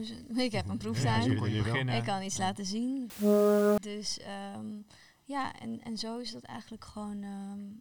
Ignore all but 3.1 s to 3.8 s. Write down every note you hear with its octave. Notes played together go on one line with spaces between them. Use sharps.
G#3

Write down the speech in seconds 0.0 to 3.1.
ze, ik heb een Ja, proeftuin. Ik kan iets laten zien.